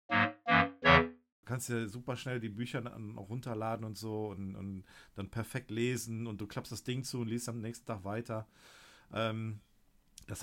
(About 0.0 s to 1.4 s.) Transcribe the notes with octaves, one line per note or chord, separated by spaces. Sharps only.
G#2 F#3 A#3
F#2 E3 A#3
E2 C#3 E3 C#5 E5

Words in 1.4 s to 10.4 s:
kannst dir super schnell die Bücher auch runterladen und so und, und dann perfekt lesen und du klappst das Ding zu und liest am nächsten Tag weiter. Ähm, das